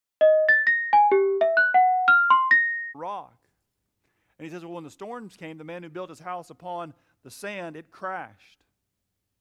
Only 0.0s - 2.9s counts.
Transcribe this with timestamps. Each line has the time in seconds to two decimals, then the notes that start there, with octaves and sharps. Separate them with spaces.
0.21 D#5
0.49 A6
0.67 A#6
0.93 G#5
1.12 G4
1.41 E5
1.57 F#6
1.74 F#5
2.08 F6
2.30 C6
2.51 A#6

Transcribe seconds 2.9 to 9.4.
rock. And he says, Well, when the storms came, the man who built his house upon the sand, it crashed.